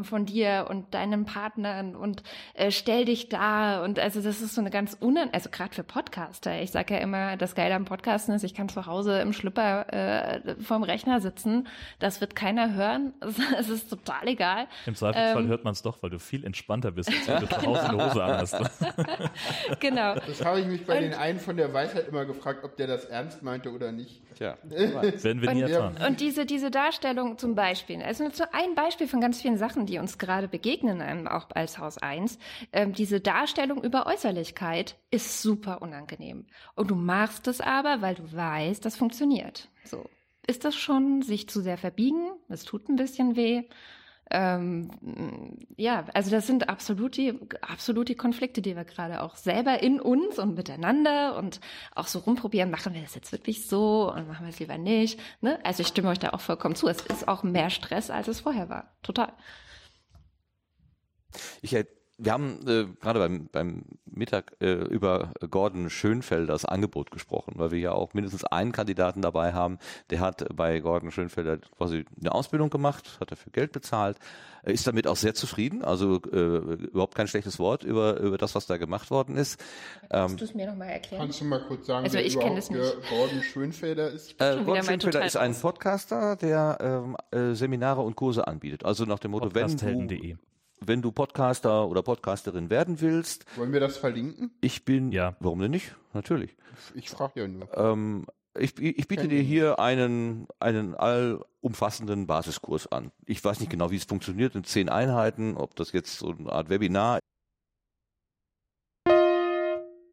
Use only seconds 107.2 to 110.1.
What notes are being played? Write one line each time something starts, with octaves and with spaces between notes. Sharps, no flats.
F4 D#5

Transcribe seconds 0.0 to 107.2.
von dir und deinen Partnern und äh, stell dich da und also das ist so eine ganz unan also gerade für Podcaster. Ich sage ja immer, das Geile am Podcasten ist, ich kann zu Hause im Schlüpper äh, vorm Rechner sitzen, das wird keiner hören, es ist total egal. Im Zweifelsfall ähm, hört man es doch, weil du viel entspannter bist, als wenn du zu Hause eine Hose anhast. genau. Das habe ich mich bei und, den einen von der Weisheit immer gefragt, ob der das ernst meinte oder nicht nicht. Tja, werden wir nie erfahren. Und diese, diese Darstellung zum Beispiel, also so ein Beispiel von ganz vielen Sachen, die uns gerade begegnen, ähm, auch als Haus 1, ähm, diese Darstellung über Äußerlichkeit ist super unangenehm. Und du machst es aber, weil du weißt, das funktioniert. So. Ist das schon sich zu sehr verbiegen? Es tut ein bisschen weh. Ähm, ja, also das sind absolut die, absolut die Konflikte, die wir gerade auch selber in uns und miteinander und auch so rumprobieren, machen wir das jetzt wirklich so und machen wir es lieber nicht. Ne? Also ich stimme euch da auch vollkommen zu. Es ist auch mehr Stress, als es vorher war. Total. Ich hätte wir haben äh, gerade beim, beim Mittag äh, über Gordon Schönfelders Angebot gesprochen, weil wir ja auch mindestens einen Kandidaten dabei haben, der hat bei Gordon Schönfelder quasi eine Ausbildung gemacht, hat dafür Geld bezahlt, ist damit auch sehr zufrieden, also äh, überhaupt kein schlechtes Wort über, über das, was da gemacht worden ist. Kannst ähm, du es mir nochmal erklären? Kannst du mal kurz sagen, also ich kenne es nicht. Gordon Schönfelder ist? Äh, Gordon Schönfelder ist ein Podcaster, der ähm, äh, Seminare und Kurse anbietet. Also nach dem Motto, wenn du wenn du Podcaster oder Podcasterin werden willst. Wollen wir das verlinken? Ich bin, ja, warum denn nicht? Natürlich. Ich frage ja nur. Ähm, ich, ich biete dir hier einen, einen allumfassenden Basiskurs an. Ich weiß nicht genau, wie es funktioniert in zehn Einheiten, ob das jetzt so eine Art Webinar